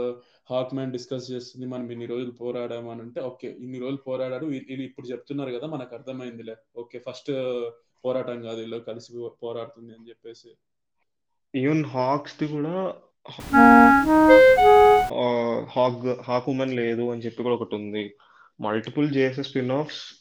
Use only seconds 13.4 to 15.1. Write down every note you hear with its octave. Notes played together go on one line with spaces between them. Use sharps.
A#3 C#4
D#4
C5
G#4 F#5